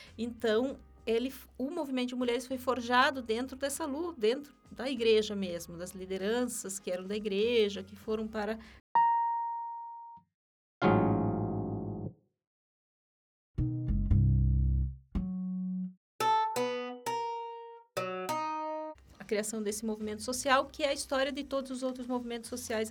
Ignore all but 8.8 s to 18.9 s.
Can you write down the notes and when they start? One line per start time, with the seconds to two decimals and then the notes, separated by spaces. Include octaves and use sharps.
8.95 A#5
10.82 A1 G#2 F#3 C#4 F4 F5
13.58 B2 D#3
13.88 F#1 G#3
14.10 C2 G2
15.15 F#3
16.20 A4
16.56 B3
17.06 A#4
17.97 F#3
18.29 D#4